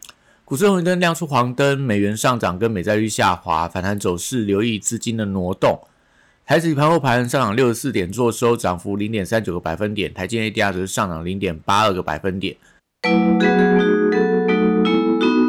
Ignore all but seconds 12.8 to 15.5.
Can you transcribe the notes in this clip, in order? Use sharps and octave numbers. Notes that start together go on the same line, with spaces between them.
F#3 A3 E4 B4
F#3 B3 F#4 G#4
G#4
A3 D#4 F#4
F#3 B3 F#4 A4
F#3 A3 D#4 F#4
G#3 B3 E4
B3 D#4 F#4